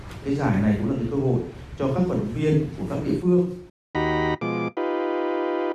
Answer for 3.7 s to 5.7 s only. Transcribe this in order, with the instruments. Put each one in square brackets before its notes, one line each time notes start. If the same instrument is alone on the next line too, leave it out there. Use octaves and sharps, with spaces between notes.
[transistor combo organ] D#2 D#4 F#4 G4 A#5 B5
B2 F3 G#3 D6
D#4 F4 G4 B4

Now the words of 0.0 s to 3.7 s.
Cái giải này cũng là cái cơ hội cho các vận động viên của các địa phương